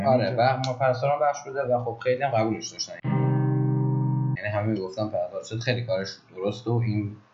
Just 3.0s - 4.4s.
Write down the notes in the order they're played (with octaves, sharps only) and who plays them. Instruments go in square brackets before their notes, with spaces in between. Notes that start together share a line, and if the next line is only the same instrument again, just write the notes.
[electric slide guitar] C3 D#3 G3